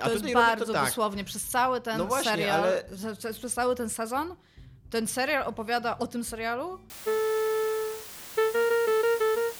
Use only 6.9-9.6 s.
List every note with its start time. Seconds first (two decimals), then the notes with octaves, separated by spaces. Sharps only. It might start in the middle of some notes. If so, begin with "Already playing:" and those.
7.07 A4
8.38 A4
8.54 A#4
8.70 A#4
8.87 A4
9.03 A#4
9.20 A4
9.36 A#4